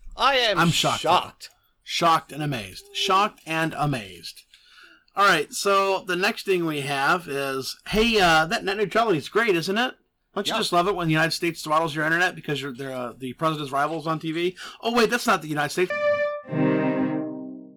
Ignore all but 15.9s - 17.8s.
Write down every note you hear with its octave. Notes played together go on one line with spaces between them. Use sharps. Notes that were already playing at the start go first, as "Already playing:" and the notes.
Already playing: D5
C3 D#3 G3 C4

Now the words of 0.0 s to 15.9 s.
I am I'm shocked. shocked. Shocked and amazed. Shocked and amazed. All right, so the next thing we have is, hey, uh, that net neutrality is great, isn't it? Don't you Yeah. just love it when the United States throttles your internet because you're they're, uh, the president's rivals on TV? Oh wait, that's not the United States.